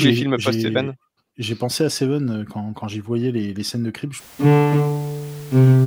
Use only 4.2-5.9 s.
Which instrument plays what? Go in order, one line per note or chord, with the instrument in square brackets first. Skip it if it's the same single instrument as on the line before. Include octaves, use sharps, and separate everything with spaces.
[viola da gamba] D3
C3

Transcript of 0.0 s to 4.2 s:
les films post-Seven. J'ai pensé à Seven euh, quand, quand j'y voyais les, les, scènes de crime, je